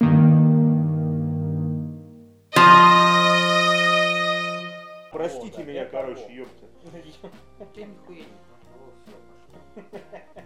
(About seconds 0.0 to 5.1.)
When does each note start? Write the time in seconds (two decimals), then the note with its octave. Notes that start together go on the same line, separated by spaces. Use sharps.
0.01 G2 D#3 A#3
2.56 F3 D#5